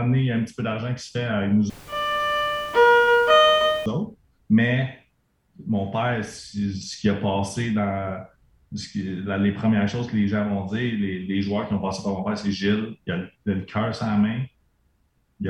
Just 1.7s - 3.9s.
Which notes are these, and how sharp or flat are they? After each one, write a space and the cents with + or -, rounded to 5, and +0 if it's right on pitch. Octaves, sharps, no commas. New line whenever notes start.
D5 +15
A#4 +40
D#5 -15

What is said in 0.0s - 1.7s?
donné, il y a un petit peu d'argent qui se fait avec nous